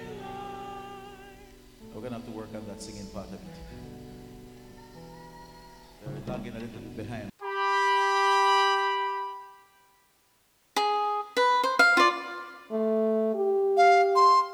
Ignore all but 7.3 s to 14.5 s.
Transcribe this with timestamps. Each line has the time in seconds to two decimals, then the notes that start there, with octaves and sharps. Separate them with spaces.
7.42 G4 B5
10.76 G#4
11.37 B4
11.63 C5
11.79 F5
11.97 F4 D5
12.71 A3
13.35 G4
13.77 F5
14.16 C6